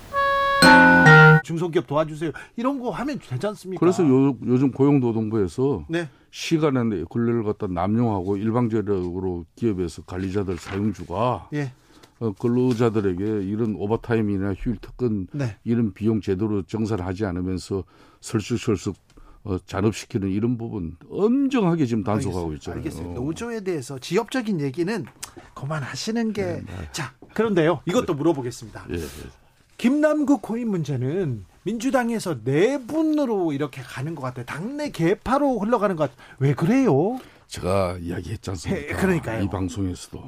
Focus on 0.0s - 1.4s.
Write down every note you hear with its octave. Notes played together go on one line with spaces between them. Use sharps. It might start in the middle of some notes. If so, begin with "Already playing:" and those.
C#5
F2 C4 D#4 A5 F#6
D#3 A#4 G5 A#6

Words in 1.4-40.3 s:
중소기업 도와주세요. 이런 거 하면 되지 않습니까? 그래서 요, 요즘 고용노동부에서 네. 시간에 권리를 갖다 남용하고 일방적으로 기업에서 관리자들 사용주가 예. 어, 근로자들에게 이런 오버타임이나 휴일 특근 네. 이런 비용 제대로 정산하지 않으면서 설득설득 어, 잔업시키는 이런 부분 엄정하게 지금 단속하고 있잖아요. 알겠습니다. 노조에 대해서 지역적인 얘기는 그만하시는 게. 네, 네. 자, 그런데요. 이것도 물어보겠습니다. 예, 예. 김남국 코인 문제는 민주당에서 내분으로 이렇게 가는 것 같아요. 당내 개파로 흘러가는 것 같아요. 왜 그래요? 제가 이야기했지 않습니까? 그러니까요. 이 방송에서도.